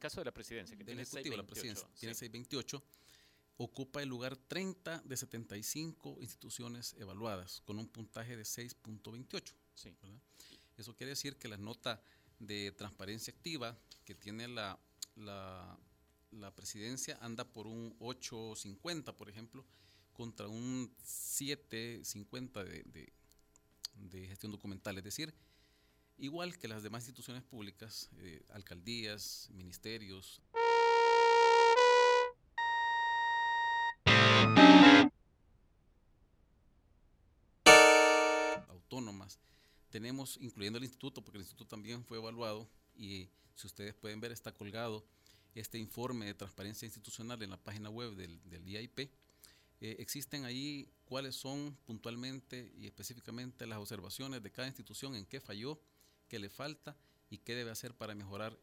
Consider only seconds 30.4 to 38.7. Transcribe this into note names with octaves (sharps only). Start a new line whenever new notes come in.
A#4
B4
A#5
A2 G3 C4 D#6
F#3 C#4 D4 G4 D#5
C4 G#4 B4 F5 G5
D#4 A4 A#4 D5 F#5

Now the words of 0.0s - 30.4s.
caso de la presidencia, que tiene 628, tiene 628, ocupa el lugar 30 de 75 instituciones evaluadas, con un puntaje de 6.28. Sí. Eso quiere decir que la nota de transparencia activa que tiene la, la la presidencia anda por un 8.50, por ejemplo, contra un 7.50 de, de, de, gestión documental. Es decir, igual que las demás instituciones públicas, eh, alcaldías, ministerios,